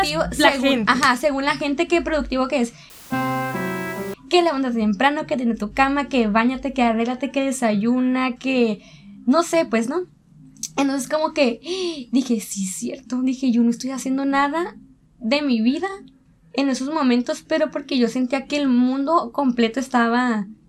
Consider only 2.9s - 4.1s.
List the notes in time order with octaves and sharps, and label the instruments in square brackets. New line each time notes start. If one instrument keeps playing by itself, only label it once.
[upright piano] C3 [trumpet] C4
[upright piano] F#3 [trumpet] E4
[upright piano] G3